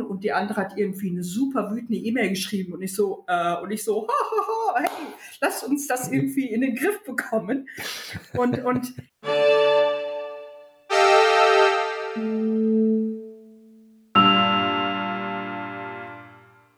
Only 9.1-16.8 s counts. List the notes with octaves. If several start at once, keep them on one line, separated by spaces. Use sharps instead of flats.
D3 D5 A5
G4 A4 D#5 F5 G5 E6
A3
G2 A#2 E6 F7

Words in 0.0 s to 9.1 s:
Und die andere hat irgendwie eine super wütende E-Mail geschrieben und ich so, äh, und ich so, ha, ha, ha, hey, lass uns das irgendwie in den Griff bekommen. Und, und